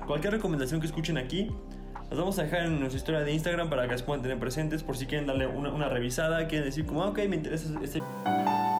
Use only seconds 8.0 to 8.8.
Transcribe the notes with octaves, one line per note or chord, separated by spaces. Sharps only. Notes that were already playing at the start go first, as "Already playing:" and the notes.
Already playing: C3 G3 C4 B4
A2 G3 D4 F#5
A5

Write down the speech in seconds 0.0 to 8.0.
Cualquier recomendación que escuchen aquí, las vamos a dejar en nuestra historia de Instagram para que las puedan tener presentes por si quieren darle una, una revisada, quieren decir como, ah, ok, me interesa este